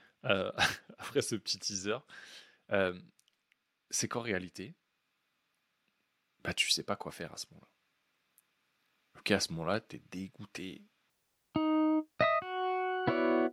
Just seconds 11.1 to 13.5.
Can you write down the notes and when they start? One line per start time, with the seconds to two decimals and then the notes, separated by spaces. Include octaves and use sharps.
11.56 D#4
12.21 D#5 E5 D#6
12.42 F#4
13.07 B3 E4 F#4 C#5 D5